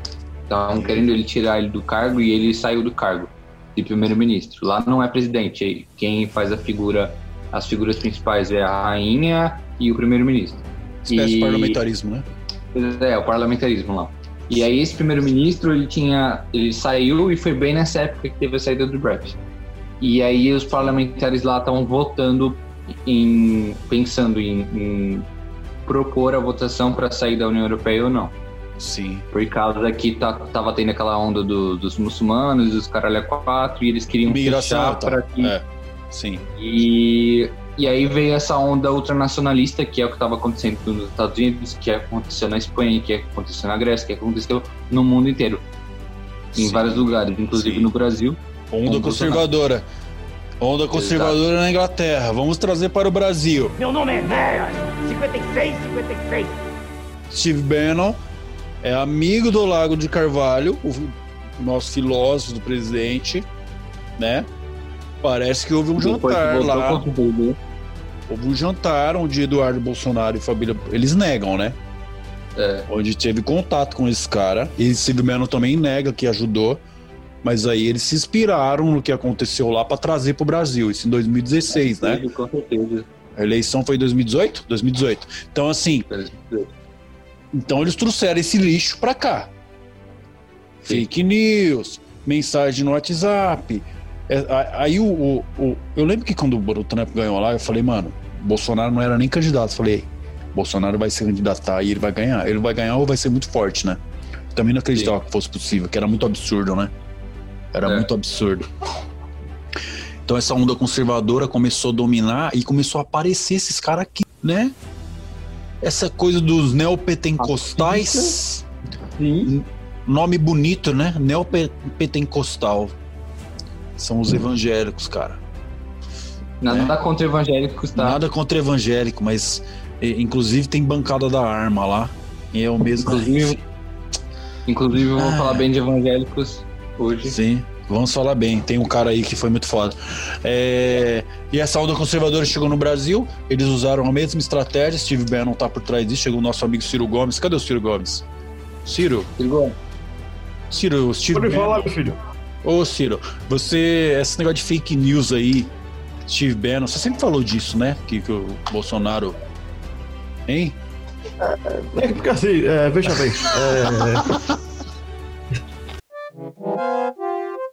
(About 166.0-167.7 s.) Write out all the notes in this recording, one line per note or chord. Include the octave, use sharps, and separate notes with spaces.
D5
C#3 E3
E3 F3 G3 G#3
B3 C5 F5 G#5
F4 G4
C5